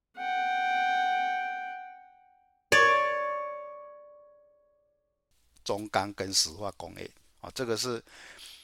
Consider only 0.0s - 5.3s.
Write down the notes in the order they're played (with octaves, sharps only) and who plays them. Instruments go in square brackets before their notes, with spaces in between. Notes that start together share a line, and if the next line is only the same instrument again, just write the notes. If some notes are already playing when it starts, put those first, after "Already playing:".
[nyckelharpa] F#5 G5
[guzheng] C#5 D5